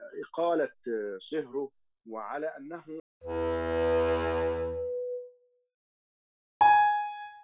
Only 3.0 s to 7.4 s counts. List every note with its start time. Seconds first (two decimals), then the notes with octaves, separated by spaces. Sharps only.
3.24 E2 B4
6.61 G#5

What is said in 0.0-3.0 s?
إقالة صهره وعلى أنه